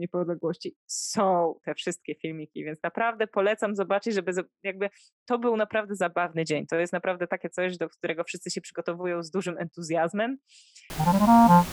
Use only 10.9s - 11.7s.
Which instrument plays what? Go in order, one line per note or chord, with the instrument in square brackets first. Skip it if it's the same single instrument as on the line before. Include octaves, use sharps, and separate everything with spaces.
[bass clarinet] D#3
F3
G3
G#3
A#3
F3